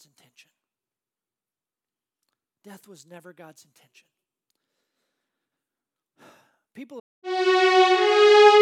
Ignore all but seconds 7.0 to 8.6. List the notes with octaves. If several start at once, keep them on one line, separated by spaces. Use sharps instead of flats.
F#4
G#4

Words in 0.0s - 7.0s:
intention. Death was never God's intention. People